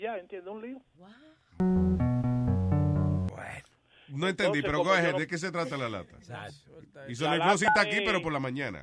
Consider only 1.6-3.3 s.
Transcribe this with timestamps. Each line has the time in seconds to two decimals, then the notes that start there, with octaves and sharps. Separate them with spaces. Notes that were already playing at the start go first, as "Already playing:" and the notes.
Already playing: F#3
1.76 E2
2.00 B2
2.24 B2
2.48 F#2
2.72 D3
2.96 F#2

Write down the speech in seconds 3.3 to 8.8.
No entendí, Entonces, pero coge, no- ¿de qué se trata la lata? Y Sony Flow sí está aquí, pero por la mañana.